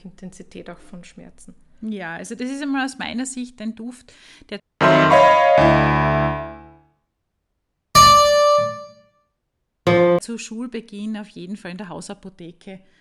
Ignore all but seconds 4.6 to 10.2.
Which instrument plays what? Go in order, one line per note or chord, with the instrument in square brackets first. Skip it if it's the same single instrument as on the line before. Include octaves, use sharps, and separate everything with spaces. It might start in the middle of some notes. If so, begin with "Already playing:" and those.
[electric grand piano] F2 D#3 F#3 E5 C6
C#5 D#5 F5 B5 C#6
D2 E4
[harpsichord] D5
[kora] F3